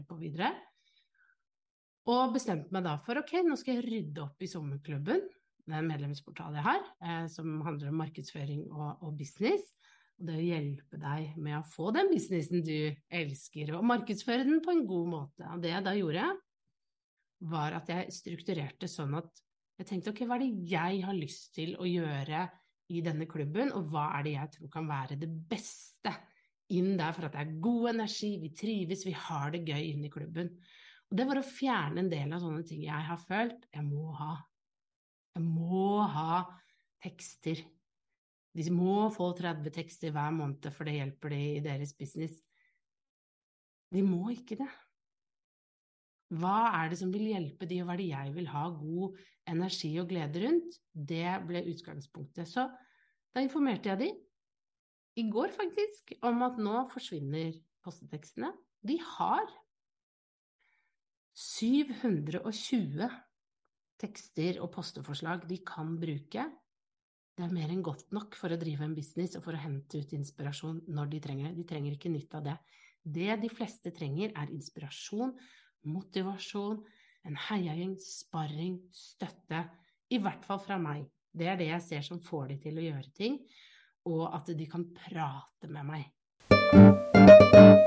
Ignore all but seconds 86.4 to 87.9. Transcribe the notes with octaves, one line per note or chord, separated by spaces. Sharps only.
D5
A2 G3 D4
A2 G3 D4 F5
D#5
D5
A2 G3 D4 D#5